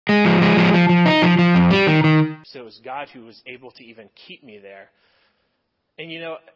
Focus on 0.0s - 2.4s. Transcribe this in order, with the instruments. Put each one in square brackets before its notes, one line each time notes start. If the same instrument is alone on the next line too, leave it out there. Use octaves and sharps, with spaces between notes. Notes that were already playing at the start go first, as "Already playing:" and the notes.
[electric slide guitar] G#3
F3
G#3
F3
F3
F3
D#4
F3
F3
F2
G3
D#3
D#3